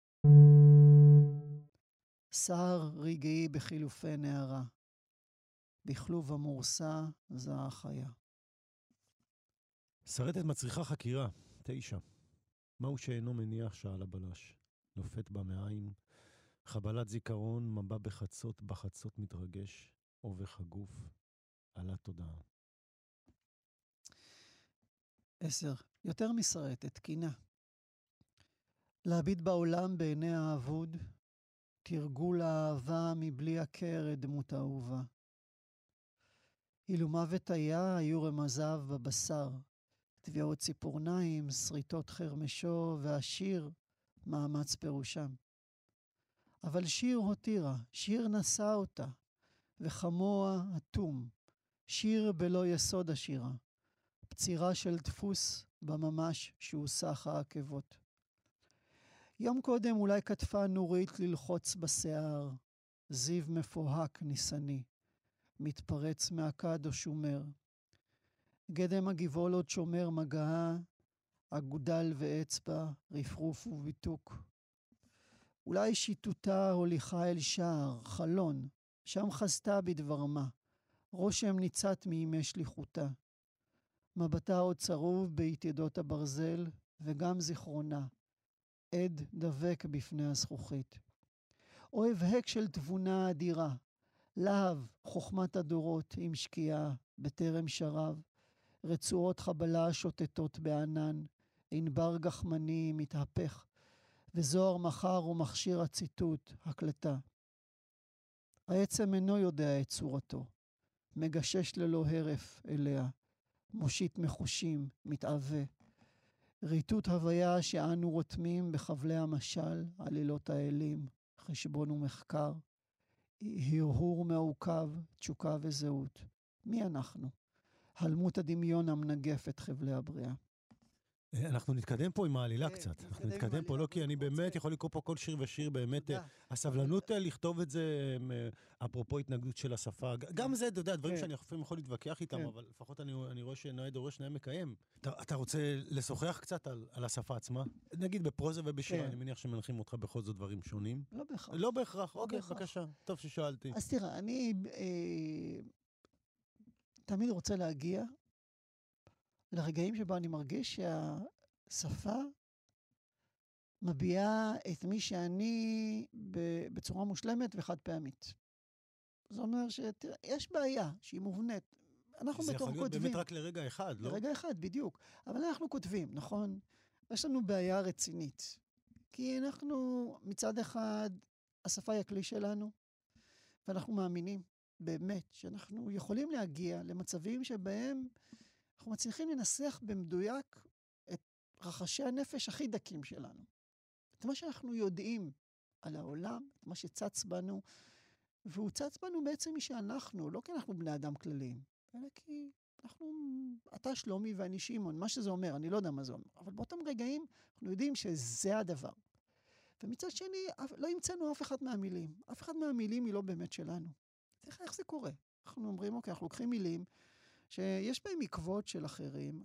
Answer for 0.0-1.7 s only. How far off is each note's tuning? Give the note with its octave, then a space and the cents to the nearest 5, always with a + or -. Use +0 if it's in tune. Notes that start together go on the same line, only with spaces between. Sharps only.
D3 -5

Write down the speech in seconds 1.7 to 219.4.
סער רגעי בחילופי נערה. בכלוב המורסה זה החיה. שרטת מצריכה חקירה, תשע. מהו שאינו מניח שעל הבלש? נופת במעיים, חבלת זיכרון, מבע בחצות, בחצות מתרגש, עובך הגוף, עלה תודעה. עשר. יותר משרטת, קינה. להביט בעולם בעיני האבוד, תרגול האהבה מבלי הכר את דמות האהובה. אילו מוות היה, היו רמזיו בבשר. טביעות ציפורניים, שריטות חרמשו, והשיר, מאמץ פירושם. אבל שיר הותירה, שיר נשא אותה, וכמוה אטום, שיר בלא יסוד השירה, פצירה של דפוס בממש סך העקבות. יום קודם אולי כתפה נורית ללחוץ בשיער, זיו מפוהק ניסני. מתפרץ מהכד או שומר. גדם הגבעול עוד שומר מגעה, אגודל ואצבע, רפרוף וביתוק. אולי שיטוטה הוליכה אל שער, חלון, שם חזתה בדבר מה, רושם ניצת מימי שליחותה. מבטה עוד צרוב ביתדות הברזל, וגם זיכרונה, עד דבק בפני הזכוכית. או הבהק של תבונה אדירה, להב, חוכמת הדורות עם שקיעה, בטרם שרב, רצועות חבלה שוטטות בענן, ענבר גחמני מתהפך, וזוהר מחר ומכשיר הציטוט, הקלטה. העצם אינו יודע את צורתו, מגשש ללא הרף אליה, מושיט מחושים, מתעווה. ריטוט הוויה שאנו רותמים בחבלי המשל, עלילות האלים, חשבון ומחקר, הרהור מעוכב, תשוקה וזהות. מי אנחנו? הלמות הדמיון המנגף את חבלי הבריאה. אנחנו נתקדם פה עם העלילה קצת. אנחנו נתקדם פה, לא כי אני באמת יכול לקרוא פה כל שיר ושיר, באמת, הסבלנות לכתוב את זה, אפרופו התנגדות של השפה, גם זה, אתה יודע, דברים שאני לפעמים יכול להתווכח איתם, אבל לפחות אני רואה שנאה דורש נאה מקיים. אתה רוצה לשוחח קצת על השפה עצמה? נגיד בפרוזה ובשירה, אני מניח שמנחים אותך בכל זאת דברים שונים. לא בהכרח. לא בהכרח, אוקיי, בבקשה. טוב ששאלתי. אז תראה, אני תמיד רוצה להגיע לרגעים שבו אני מרגיש שהשפה מביעה את מי שאני בצורה מושלמת וחד פעמית. זאת אומרת שיש בעיה שהיא מובנית. אנחנו בתור כותבים... זה יכול להיות באמת רק לרגע אחד, לא? לרגע אחד, בדיוק. אבל אנחנו כותבים, נכון? יש לנו בעיה רצינית. כי אנחנו, מצד אחד, השפה היא הכלי שלנו, ואנחנו מאמינים, באמת, שאנחנו יכולים להגיע למצבים שבהם אנחנו מצליחים לנסח במדויק את רחשי הנפש הכי דקים שלנו. את מה שאנחנו יודעים על העולם, את מה שצץ בנו, והוא צץ בנו בעצם מי שאנחנו, לא כי אנחנו בני אדם כלליים, אלא כי אנחנו, אתה שלומי ואני שמעון, מה שזה אומר, אני לא יודע מה זה אומר, אבל באותם רגעים אנחנו יודעים שזה הדבר. ומצד שני, לא המצאנו אף אחד מהמילים. אף אחד מהמילים היא לא באמת שלנו. איך זה קורה? אנחנו אומרים, אוקיי, אנחנו לוקחים מילים שיש בהם עקבות של אחרים.